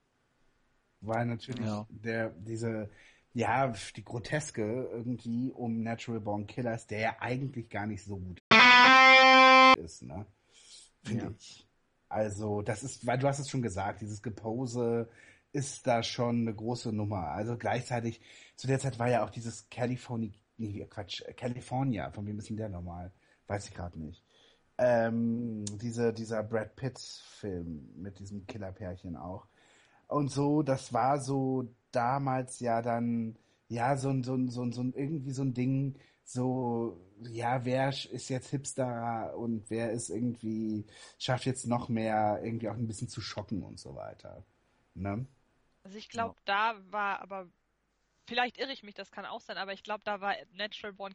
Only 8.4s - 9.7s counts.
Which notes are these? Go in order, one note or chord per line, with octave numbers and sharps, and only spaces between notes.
A3
B3
C4